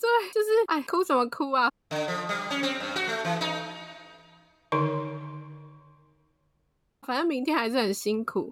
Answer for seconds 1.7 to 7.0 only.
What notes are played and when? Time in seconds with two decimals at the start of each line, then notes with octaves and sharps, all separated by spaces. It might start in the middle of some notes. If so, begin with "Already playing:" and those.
1.91 D3
2.08 F3
2.29 G3
2.50 C#4
2.63 C4
2.80 G2
2.96 F#4
3.08 A3
3.25 E3
3.41 D#4
4.72 D3 D#3 D#4 A#4 C6